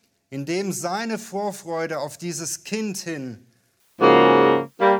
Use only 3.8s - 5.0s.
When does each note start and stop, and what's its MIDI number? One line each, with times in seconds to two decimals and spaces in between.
4.01 4.59 44
4.01 4.59 49
4.01 4.59 53
4.01 4.59 56
4.01 4.59 58
4.01 4.59 66
4.80 4.94 55
4.80 4.94 58